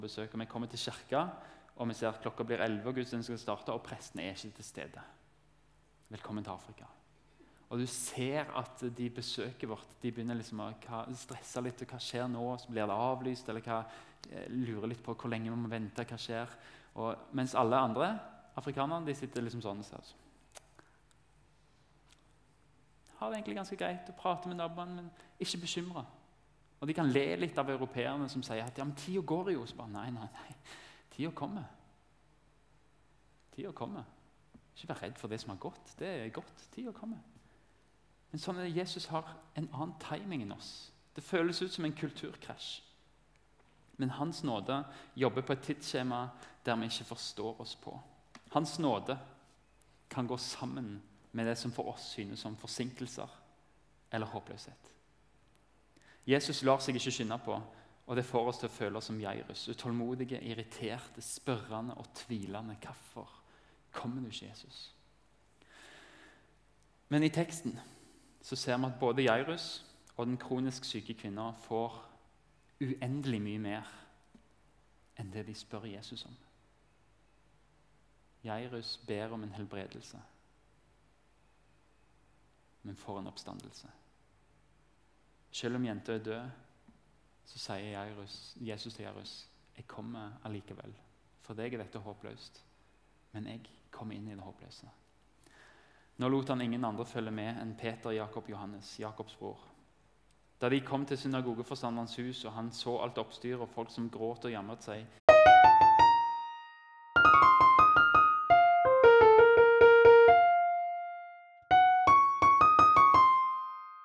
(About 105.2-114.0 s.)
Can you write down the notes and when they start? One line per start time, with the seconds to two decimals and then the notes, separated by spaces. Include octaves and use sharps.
105.29 D#5
105.46 F#5
105.64 A5
105.81 A5
105.99 A#5
107.16 F6
107.25 D#6
107.34 C#6
107.42 C6
107.61 C6
107.79 D#6
107.96 F6
108.15 D#6
108.50 F5
108.85 C5
109.04 A#4
109.21 A4
109.38 A#4
109.57 A#4
109.81 A#4
110.05 A#4
110.28 F5
111.71 F#5
112.07 C#6
112.42 C#6
112.61 D#6
112.79 D#6
112.96 C#6
113.14 C6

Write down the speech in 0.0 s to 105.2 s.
besøk. Og Vi kommer til kirka, og vi ser at klokka blir 11, og gudstjenesten skal starte, og prestene er ikke til stede. Velkommen til Afrika. Og du ser at de besøket vårt de begynner liksom å stresse litt. og Hva skjer nå? Så blir det avlyst? Eller hva, eh, lurer litt på hvor lenge vi må vente. hva skjer? Og, mens alle andre afrikanerne de sitter liksom sånn ser. Har det egentlig ganske greit å prate med naboene, men ikke bekymra. Og de kan le litt av europeerne som sier at ja, men tida går jo. Så bare, nei, nei, nei. Tida kommer. Tida kommer. Ikke vær redd for det som har gått. Det er godt. Tida kommer. Men sånn det Jesus har en annen timing enn oss. Det føles ut som en kulturkrasj. Men Hans nåde jobber på et tidsskjema der vi ikke forstår oss på. Hans nåde kan gå sammen med det som for oss synes som forsinkelser eller håpløshet. Jesus lar seg ikke skynde på, og det får oss til å føle oss som Jairus. Utålmodige, irriterte, spørrende og tvilende. Hvorfor kommer du ikke, Jesus? Men i teksten så ser vi at både Jairus og den kronisk syke kvinna får uendelig mye mer enn det de spør Jesus om. Jairus ber om en helbredelse, men får en oppstandelse. Selv om jenta er død, så sier Jesus til Jairus jeg kommer allikevel. For deg er dette håpløst, men jeg kommer inn i det håpløse. Nå lot han ingen andre følge med enn Peter, Jakob, Johannes, Jakobs bror. Da de kom til synagogeforstanderens hus, og han så alt oppstyret og folk som gråt og jamret seg,